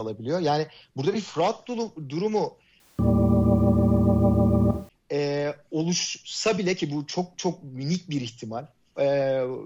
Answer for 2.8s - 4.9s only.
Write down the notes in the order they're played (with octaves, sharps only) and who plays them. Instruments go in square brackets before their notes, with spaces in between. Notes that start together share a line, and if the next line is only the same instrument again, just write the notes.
[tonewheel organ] D#2 A2 G3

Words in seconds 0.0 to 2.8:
alabiliyor. Yani burada bir fraud durumu